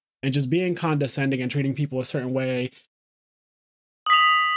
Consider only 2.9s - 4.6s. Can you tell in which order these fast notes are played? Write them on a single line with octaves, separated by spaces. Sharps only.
D#6 B6 F7